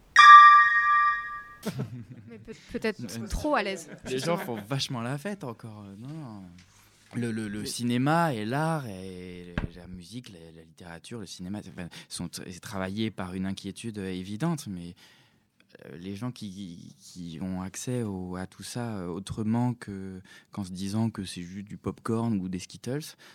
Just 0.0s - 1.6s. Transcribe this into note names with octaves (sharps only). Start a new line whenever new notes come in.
D6 G#6 A#6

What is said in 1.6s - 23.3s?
Mais peut- peut-être Euh, trop à l'aise. Les gens font vachement la fête encore. Non, non. Le, le- le cinéma et l'art et la musique, la, la littérature, le cinéma sont tra- travaillés par une inquiétude évidente, mais les gens qui, qui ont accès à tout ça euh, autrement que qu'en se disant que c'est juste du popcorn ou des Skittles